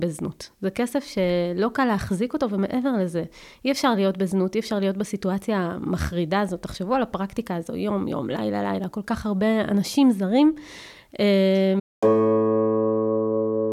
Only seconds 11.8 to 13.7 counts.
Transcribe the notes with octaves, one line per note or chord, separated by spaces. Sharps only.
A2 C#5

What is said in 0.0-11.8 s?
בזנות. זה כסף שלא קל להחזיק אותו, ומעבר לזה, אי אפשר להיות בזנות, אי אפשר להיות בסיטואציה המחרידה הזאת. תחשבו על הפרקטיקה הזו, יום, יום, לילה, לילה, כל כך הרבה אנשים זרים. אה,